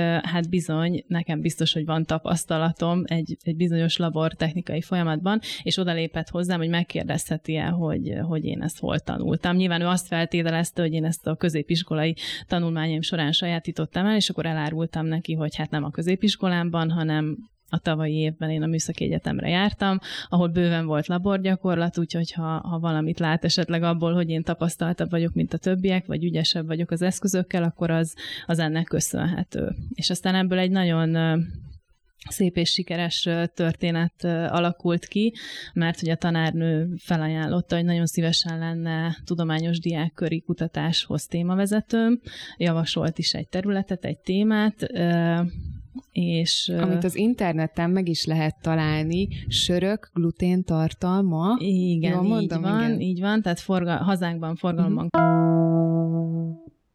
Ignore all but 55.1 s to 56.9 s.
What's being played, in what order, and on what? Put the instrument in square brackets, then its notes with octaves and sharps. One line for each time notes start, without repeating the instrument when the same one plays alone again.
[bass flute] E3 [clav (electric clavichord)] E4 F5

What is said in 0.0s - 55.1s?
hát bizony, nekem biztos, hogy van tapasztalatom egy, egy bizonyos labor technikai folyamatban, és odalépett hozzám, hogy megkérdezheti-e, hogy, hogy én ezt hol tanultam. Nyilván ő azt feltételezte, hogy én ezt a középiskolai tanulmányaim során sajátítottam el, és akkor elárultam neki, hogy hát nem a középiskolámban, hanem a tavalyi évben én a Műszaki Egyetemre jártam, ahol bőven volt laborgyakorlat, úgyhogy ha, ha valamit lát esetleg abból, hogy én tapasztaltabb vagyok, mint a többiek, vagy ügyesebb vagyok az eszközökkel, akkor az, az ennek köszönhető. És aztán ebből egy nagyon szép és sikeres történet alakult ki, mert hogy a tanárnő felajánlotta, hogy nagyon szívesen lenne tudományos diákköri kutatáshoz témavezetőm, javasolt is egy területet, egy témát, és, Amit az interneten meg is lehet találni, sörök, glutén tartalma. Igen, Jól mondom, így van, igen. így van, tehát forga, hazánkban forgalomban uh-huh.